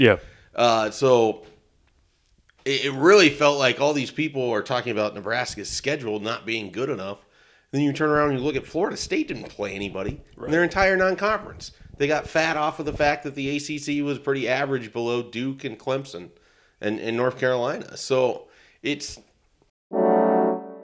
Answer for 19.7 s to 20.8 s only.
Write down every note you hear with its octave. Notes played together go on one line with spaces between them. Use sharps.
F#3 G3 A3 C#4 D#4 F#4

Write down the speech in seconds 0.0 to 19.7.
Yeah. Uh, so it, it really felt like all these people are talking about Nebraska's schedule not being good enough. Then you turn around and you look at Florida State didn't play anybody in their entire non-conference. They got fat off of the fact that the ACC was pretty average below Duke and Clemson and, and North Carolina. So it's